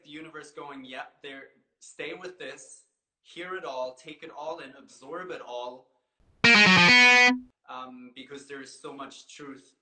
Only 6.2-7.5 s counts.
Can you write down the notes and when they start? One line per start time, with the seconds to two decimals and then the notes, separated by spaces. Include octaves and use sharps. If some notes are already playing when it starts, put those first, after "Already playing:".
6.45 A#3
6.56 G#3
6.66 F#3
6.77 F3
6.88 B3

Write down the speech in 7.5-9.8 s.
um, because there's so much truth